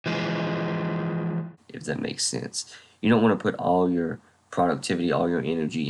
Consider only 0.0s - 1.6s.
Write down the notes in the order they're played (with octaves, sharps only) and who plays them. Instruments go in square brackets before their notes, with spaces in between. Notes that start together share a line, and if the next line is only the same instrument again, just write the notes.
[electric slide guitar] E3 F3 G#3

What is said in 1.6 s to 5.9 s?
if that makes sense. You don't want to put all your productivity, all your energy